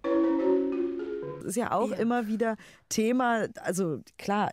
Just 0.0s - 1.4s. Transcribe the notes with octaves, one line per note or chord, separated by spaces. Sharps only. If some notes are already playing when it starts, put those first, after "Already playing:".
C#4 E4 B4 C#5
C#4 C5
C#4 F#4 C#5
F4
G#4
D3